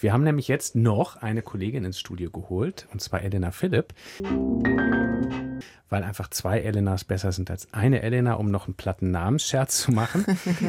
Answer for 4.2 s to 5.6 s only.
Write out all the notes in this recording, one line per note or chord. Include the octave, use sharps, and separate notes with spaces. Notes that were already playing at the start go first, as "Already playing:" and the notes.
Already playing: G3
C2
A#2
C2 A#6
G6
A#2
G6
C4
C3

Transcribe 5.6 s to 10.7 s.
weil einfach zwei Elenas besser sind als eine Elena, um noch einen platten Namensscherz zu machen.